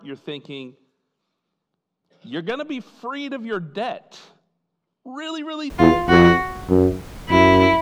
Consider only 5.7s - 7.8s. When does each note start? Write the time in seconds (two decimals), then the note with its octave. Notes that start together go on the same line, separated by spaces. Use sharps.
5.79 E2 F4
6.09 F2 F#4
6.69 F#2
7.29 F#2 E4